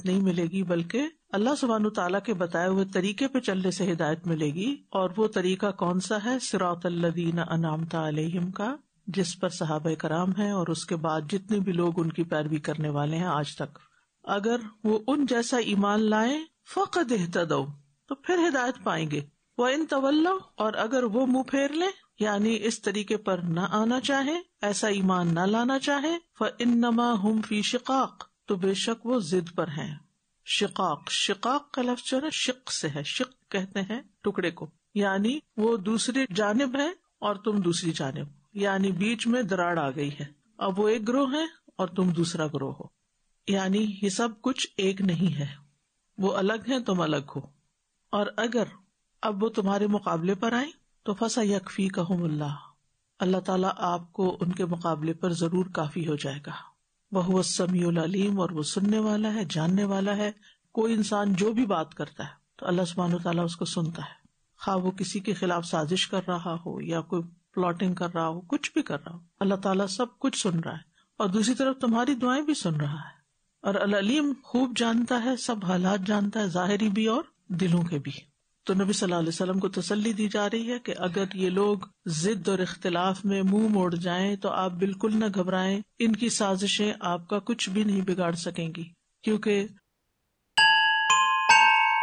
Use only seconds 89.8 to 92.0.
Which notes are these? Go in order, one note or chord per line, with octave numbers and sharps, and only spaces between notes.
A5 G#6 F7 F#7
C6 D#7
A5 A#5 G6 C#7 F7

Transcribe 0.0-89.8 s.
نہیں ملے گی، بلکہ اللہ سبحان تعالیٰ کے بتائے ہوئے طریقے پہ چلنے سے ہدایت ملے گی۔ اور وہ طریقہ کون سا ہے؟ سراۃ الدین انعام علیہم کا، جس پر صحابہ کرام ہے اور اس کے بعد جتنے بھی لوگ ان کی پیروی کرنے والے ہیں آج تک۔ اگر وہ ان جیسا ایمان لائے فقط احتدو تو پھر ہدایت پائیں گے۔ وہ ان طول اور اگر وہ منہ پھیر لے یعنی اس طریقے پر نہ آنا چاہے، ایسا ایمان نہ لانا چاہے ان نما ہم فی شقاق، تو بے شک وہ ضد پر ہیں۔ شقاق شقاق کا لفظ جو ہے شق سے ہے۔ شق کہتے ہیں ٹکڑے کو۔ یعنی وہ دوسری جانب ہے اور تم دوسری جانب۔ یعنی بیچ میں دراڑ آ گئی ہے۔ اب وہ ایک گروہ ہے اور تم دوسرا گروہ ہو۔ یعنی یہ سب کچھ ایک نہیں ہے۔ وہ الگ ہے تم الگ ہو۔ اور اگر اب وہ تمہارے مقابلے پر آئے تو فسا یکفی کہ اللہ اللہ تعالیٰ آپ کو ان کے مقابلے پر ضرور کافی ہو جائے گا۔ وہ سمیع العلیم اور وہ سننے والا ہے، جاننے والا ہے۔ کوئی انسان جو بھی بات کرتا ہے تو اللہ سبحان و تعالیٰ اس کو سنتا ہے۔ خواہ وہ کسی کے خلاف سازش کر رہا ہو یا کوئی پلاٹنگ کر رہا ہو، کچھ بھی کر رہا ہو۔ اللہ تعالیٰ سب کچھ سن رہا ہے اور دوسری طرف تمہاری دعائیں بھی سن رہا ہے۔ اور العلیم خوب جانتا ہے، سب حالات جانتا ہے، ظاہری بھی اور دلوں کے بھی۔ تو نبی صلی اللہ علیہ وسلم کو تسلی دی جا رہی ہے کہ اگر یہ لوگ ضد اور اختلاف میں منہ موڑ جائیں تو آپ بالکل نہ گھبرائیں، ان کی سازشیں آپ کا کچھ بھی نہیں بگاڑ سکیں گی، کیونکہ